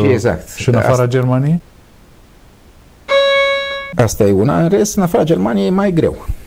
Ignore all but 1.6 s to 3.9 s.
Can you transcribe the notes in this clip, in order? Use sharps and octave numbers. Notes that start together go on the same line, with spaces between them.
C#5